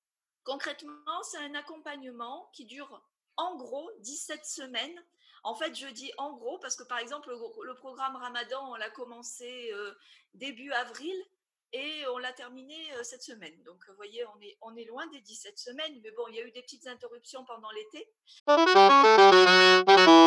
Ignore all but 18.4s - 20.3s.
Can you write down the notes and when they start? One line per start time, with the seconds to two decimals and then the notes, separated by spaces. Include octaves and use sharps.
18.49 D4
18.57 E4
18.66 F#4
18.75 G3 G4
18.89 C#4 C#5
19.03 A3 A4
19.18 G3 G4
19.31 F#3 F#4
19.46 F#3 F#4
19.88 G3 G4
19.97 F#3 F#4
20.07 E3 E4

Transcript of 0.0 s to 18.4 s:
Concrètement, c'est un accompagnement qui dure en gros 17 semaines. En fait, je dis en gros parce que par exemple, le, programme Ramadan, on l'a commencé euh, début avril et on l'a terminé euh, cette semaine. Donc, vous voyez, on est, on est loin des 17 semaines, mais bon, il y a eu des petites interruptions pendant l'été.